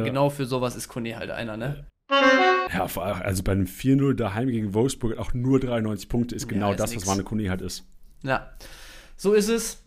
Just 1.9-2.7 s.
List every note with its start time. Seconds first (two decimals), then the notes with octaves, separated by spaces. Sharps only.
2.11 C#4
2.22 C4
2.39 F#4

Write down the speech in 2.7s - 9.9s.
Ja, vor allem, also bei einem 4-0 daheim gegen Wolfsburg auch nur 93 Punkte ist genau ja, ist das, nix. was Manu Kone halt ist. Ja. So ist es.